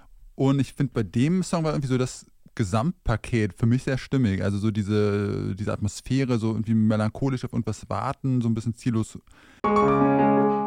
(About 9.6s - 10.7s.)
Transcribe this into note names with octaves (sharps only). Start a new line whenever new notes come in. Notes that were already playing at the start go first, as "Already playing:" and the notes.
G#3 C#6
C#6
C#3
D6
C#4
G#3
G#3